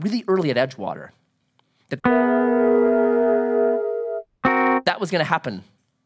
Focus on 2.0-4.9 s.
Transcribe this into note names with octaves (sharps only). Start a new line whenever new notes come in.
B3 G#4 A#4 E5
C4 F#4 A#4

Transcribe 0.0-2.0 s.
really early at Edgewater, that